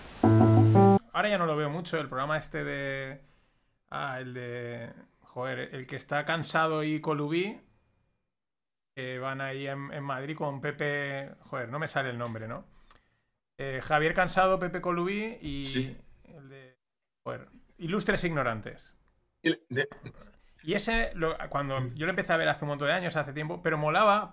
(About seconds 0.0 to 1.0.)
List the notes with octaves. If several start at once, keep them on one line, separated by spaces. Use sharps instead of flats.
A2
A2
A2
G3